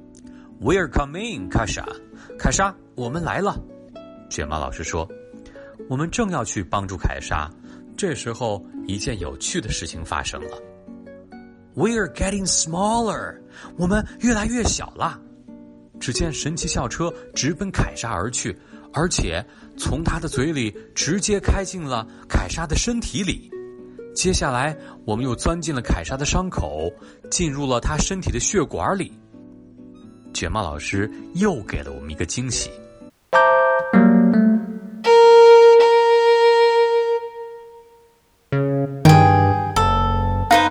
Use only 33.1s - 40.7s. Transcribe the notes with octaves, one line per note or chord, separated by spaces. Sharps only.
C5 E5 A5 A#5 D6 G6
F#3 G3 A#3
A3
A#4
A#4
C#3
G2 D#3 G#4 G5
F#1 A4
D#4 B4 C5 F5